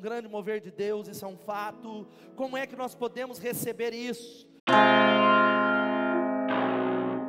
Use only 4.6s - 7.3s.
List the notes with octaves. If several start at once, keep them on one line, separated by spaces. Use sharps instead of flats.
C3 G#3 F4
B1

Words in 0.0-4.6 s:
grande mover de Deus, isso é um fato. Como é que nós podemos receber isso?